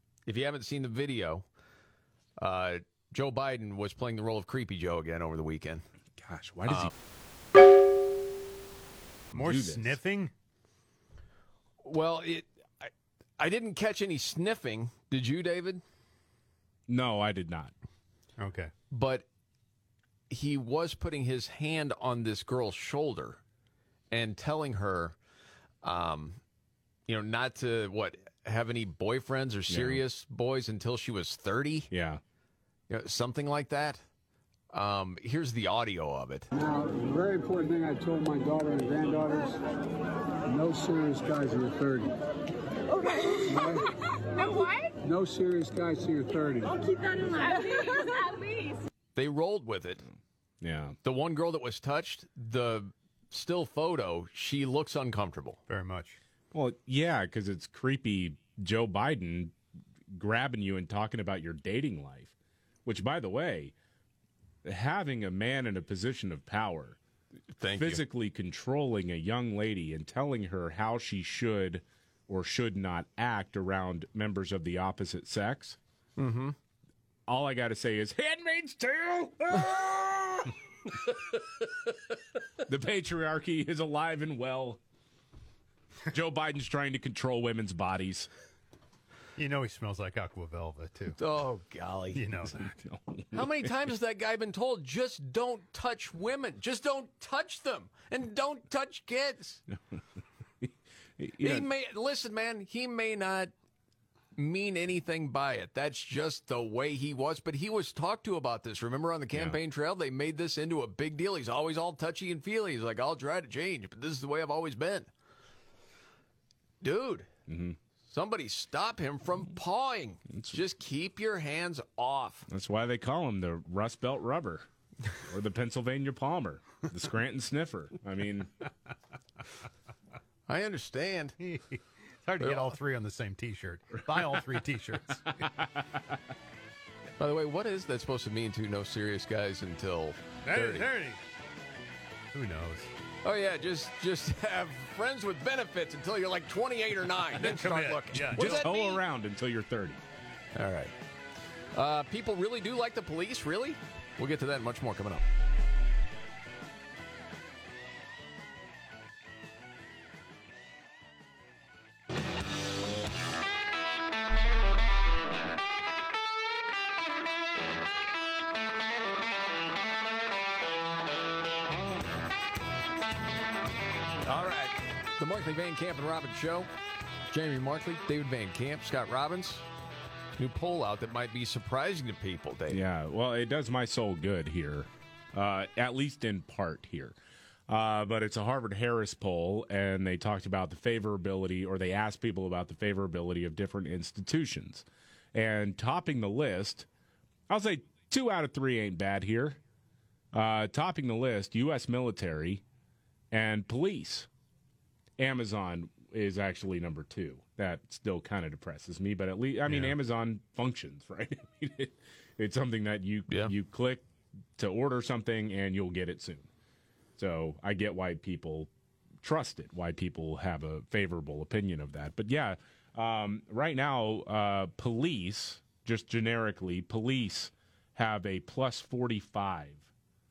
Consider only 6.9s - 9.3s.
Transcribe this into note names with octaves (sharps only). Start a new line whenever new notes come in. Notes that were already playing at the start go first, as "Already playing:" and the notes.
G4 C#5 F#5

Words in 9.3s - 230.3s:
More do this? sniffing? Well, it. I, I didn't catch any sniffing. Did you, David? No, I did not. Okay. But he was putting his hand on this girl's shoulder and telling her, um, you know, not to what have any boyfriends or serious boys until she was thirty. Yeah, you know, something like that. Um, here's the audio of it. Now, the very important thing I told my daughter and granddaughters no serious guys in your 30s. Okay. no what? No serious guys in your 30s. I'll keep that in mind. At least. At least. They rolled with it. Yeah. The one girl that was touched, the still photo, she looks uncomfortable. Very much. Well, yeah, because it's creepy Joe Biden grabbing you and talking about your dating life. Which, by the way, having a man in a position of power, Thank you. physically controlling a young lady and telling her how she should or should not act around members of the opposite sex. Mm-hmm. All I got to say is Handmaid's Tale. Ah! the patriarchy is alive and well. Joe Biden's trying to control women's bodies. You know he smells like Aqua Velva too. Oh golly, you know that. How many times has that guy been told, just don't touch women, just don't touch them, and don't touch kids? He Yeah. may listen, man. He may not mean anything by it. That's just the way he was. But he was talked to about this. Remember on the campaign trail, they made this into a big deal. He's always all touchy and feely. He's like, I'll try to change, but this is the way I've always been. Dude, mm-hmm. Somebody stop him from pawing. Just keep your hands off. That's why they call him the Rust Belt Rubber or the Pennsylvania Palmer, the Scranton Sniffer. I mean, I understand. it's hard to get all three on the same T-shirt. Buy all three T-shirts. By the way, what is that supposed to mean to no serious guys until 30? Who knows? Oh yeah, just just have friends with benefits until you're like 28 or 9. Then start looking. Yeah, just go mean? around until you're 30. All right. Uh, people really do like the police, really? We'll get to that and much more coming up. Van Camp and Robbins Show. Jamie Markley, David Van Camp, Scott Robbins. New poll out that might be surprising to people, Dave. Yeah, well, it does my soul good here, uh, at least in part here. Uh, but it's a Harvard Harris poll, and they talked about the favorability, or they asked people about the favorability of different institutions. And topping the list, I'll say two out of three ain't bad here. Uh, topping the list, U.S. military and police. Amazon is actually number two. That still kind of depresses me, but at least I mean Yeah. Amazon functions, right? I mean, it, it's something that you you click to order something and you'll get it soon. So I get why people trust it, why people have a favorable opinion of that. But yeah, um, right now, uh, police, just generically, police have a plus 45